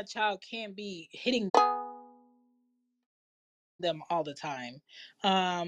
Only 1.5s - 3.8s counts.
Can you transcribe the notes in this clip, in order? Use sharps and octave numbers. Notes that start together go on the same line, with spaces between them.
B3 G#4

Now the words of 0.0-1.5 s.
child can't be hitting